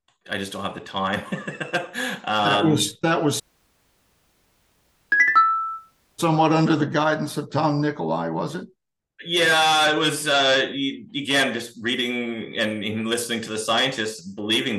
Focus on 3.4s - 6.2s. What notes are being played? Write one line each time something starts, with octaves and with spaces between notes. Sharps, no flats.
G#6
B6
A6
E6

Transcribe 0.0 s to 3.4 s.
I just don't have the time. um, that was that was